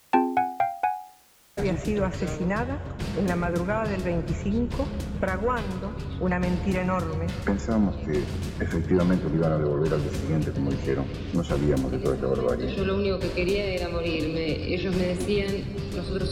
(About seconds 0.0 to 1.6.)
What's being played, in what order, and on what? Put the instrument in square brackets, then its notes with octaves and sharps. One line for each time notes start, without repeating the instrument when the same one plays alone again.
[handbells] C4 F4 G#4 G5 A5
F#5 G#5
F5 G5
F#5 G#5